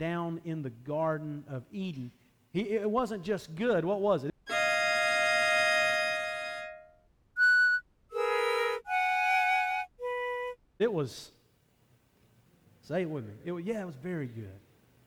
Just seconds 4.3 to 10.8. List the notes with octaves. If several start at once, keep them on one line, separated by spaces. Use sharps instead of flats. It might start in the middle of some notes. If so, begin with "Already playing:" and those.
D#5 F5 D#6 G#6
F#6
G#4 A#4 B4 E6
F#5 G#5 F#6
B4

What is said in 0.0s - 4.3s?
down in the Garden of Eden, he, it wasn't just good. What was it?